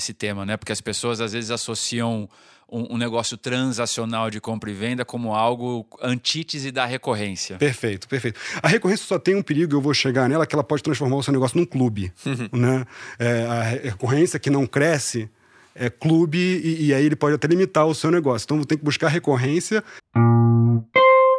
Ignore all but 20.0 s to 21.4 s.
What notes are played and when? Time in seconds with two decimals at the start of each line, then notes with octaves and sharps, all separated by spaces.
20.16 A#2
20.96 C5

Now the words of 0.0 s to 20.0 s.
esse tema, né? Porque as pessoas às vezes associam um, um, negócio transacional de compra e venda como algo antítese da recorrência. Perfeito, perfeito. A recorrência só tem um perigo, eu vou chegar nela, que ela pode transformar o seu negócio num clube. Uhum. Né? É, a recorrência que não cresce é clube e, e, aí ele pode até limitar o seu negócio. Então tem que buscar recorrência